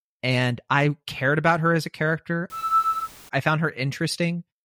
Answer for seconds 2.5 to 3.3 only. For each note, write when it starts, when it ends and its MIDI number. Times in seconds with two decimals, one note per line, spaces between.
2.52 3.02 88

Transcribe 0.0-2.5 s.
and I cared about her as a character.